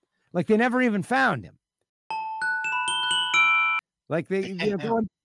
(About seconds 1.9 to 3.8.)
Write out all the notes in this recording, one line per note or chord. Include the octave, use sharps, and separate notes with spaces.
A5
F#6
E7
B5
G7
F#6
F#7
E6 D7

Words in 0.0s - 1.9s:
Like they never even found him.